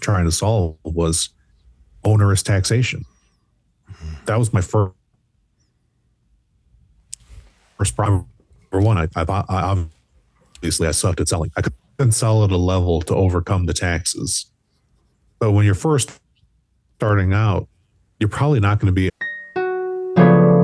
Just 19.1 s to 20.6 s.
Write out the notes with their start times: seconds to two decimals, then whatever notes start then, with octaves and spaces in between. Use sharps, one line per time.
19.21 A#6
19.56 F#4
20.16 C#3 F3 A3 B3 D4 C#5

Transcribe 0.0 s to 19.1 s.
trying to solve was onerous taxation. That was my first first problem. For one, I, I, I obviously I sucked at selling. I couldn't sell at a level to overcome the taxes. But when you're first starting out, you're probably not going to be